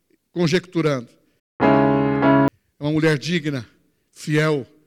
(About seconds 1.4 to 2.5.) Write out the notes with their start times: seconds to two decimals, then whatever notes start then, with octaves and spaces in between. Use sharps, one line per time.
1.60 D#2 C#3 G#3 C#4 E4
2.22 C#3 G#3 C#4 E4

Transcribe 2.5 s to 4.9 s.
é uma mulher digna, fiel,